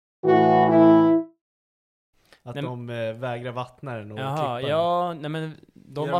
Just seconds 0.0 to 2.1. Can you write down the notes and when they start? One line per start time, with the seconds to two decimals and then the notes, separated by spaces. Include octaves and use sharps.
0.24 A2 E3 F#4
0.68 E4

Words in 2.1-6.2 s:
Att Nej, de eh, vägrar vattna den och Jaha, klippa den. ja, nej men de De gör var...